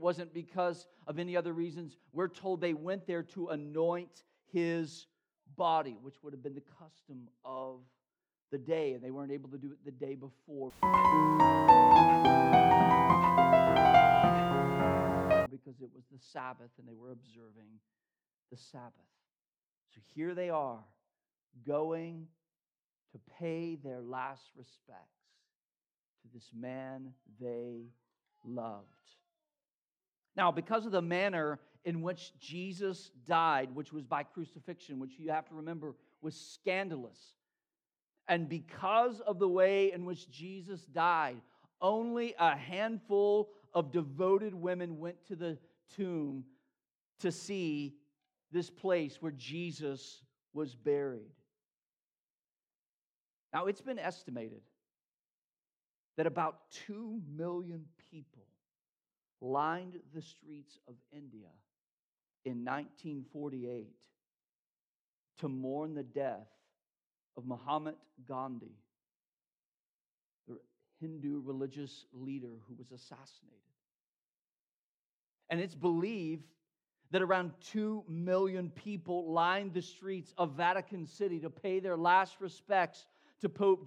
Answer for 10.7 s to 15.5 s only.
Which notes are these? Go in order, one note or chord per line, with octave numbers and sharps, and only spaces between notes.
F#3 B5
C6
B5
D#3
F#2 A#5
B3 A5
A5
E3 G#5
C3 G5
F2 F#5
A#5
F2
B5
F3 C6
B5
C3 F5
E5
C2
G5
F#5
C2 F5
F3
C#3
F#2
F#2
D#5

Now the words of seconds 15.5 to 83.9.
because it was the Sabbath and they were observing the Sabbath. So here they are going to pay their last respects to this man they loved. Now, because of the manner in which Jesus died, which was by crucifixion, which you have to remember was scandalous, and because of the way in which Jesus died, only a handful of devoted women went to the tomb to see this place where Jesus was buried. Now, it's been estimated that about 2 million people lined the streets of India in 1948 to mourn the death of Mahatma Gandhi the Hindu religious leader who was assassinated. And it's believed that around 2 million people lined the streets of Vatican City to pay their last respects to Pope